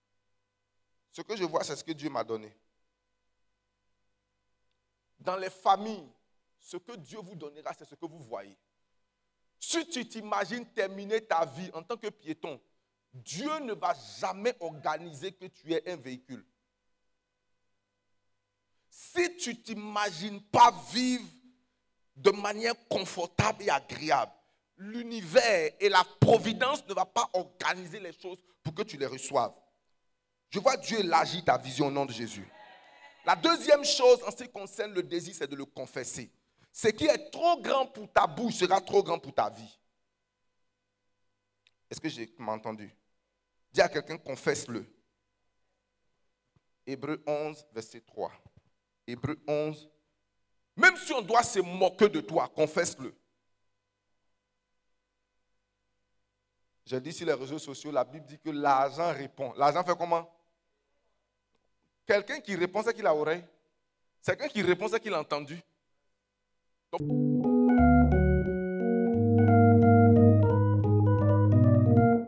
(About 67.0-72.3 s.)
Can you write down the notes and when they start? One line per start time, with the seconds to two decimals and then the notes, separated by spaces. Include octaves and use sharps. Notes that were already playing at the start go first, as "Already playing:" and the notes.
Already playing: D3
67.10 B3
67.44 B3 G#4
67.69 F#5
67.78 D2 F5
68.12 F#3 F#5
68.46 F#3
68.80 A#3
69.14 G#2
69.38 F#5
69.48 A#3 F5
69.82 G#2 F5
70.16 G#2 D#5
70.43 A#4
70.50 G#2 B4
70.84 G#2 G#4
71.07 B4
71.19 G#2 D5
71.29 B4
71.52 B2 D#5
71.64 D5
71.75 D#5
71.86 A#3
71.97 F5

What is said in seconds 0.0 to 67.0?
Ce que je vois, c'est ce que Dieu m'a donné. Dans les familles, ce que Dieu vous donnera, c'est ce que vous voyez. Si tu t'imagines terminer ta vie en tant que piéton, Dieu ne va jamais organiser que tu aies un véhicule. Si tu t'imagines pas vivre de manière confortable et agréable, l'univers et la providence ne va pas organiser les choses pour que tu les reçoives. Je vois Dieu élargir ta vision au nom de Jésus. La deuxième chose en ce qui concerne le désir, c'est de le confesser. Ce qui est trop grand pour ta bouche sera trop grand pour ta vie. Est-ce que j'ai entendu? Dis à quelqu'un, confesse-le. Hébreu 11, verset 3. Hébreu 11. Même si on doit se moquer de toi, confesse-le. J'ai dit sur les réseaux sociaux, la Bible dit que l'argent répond. L'argent fait comment? Quelqu'un qui répond, c'est qu'il a oreille. C'est quelqu'un qui répond, c'est qu'il a entendu. Donc